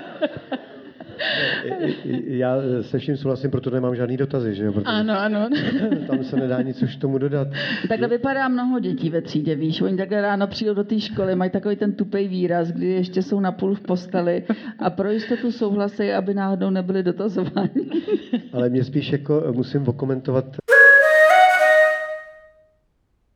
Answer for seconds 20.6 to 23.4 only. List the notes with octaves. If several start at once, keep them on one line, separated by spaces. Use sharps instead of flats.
A#4
C#5
D#5
F#5
F#5
D#5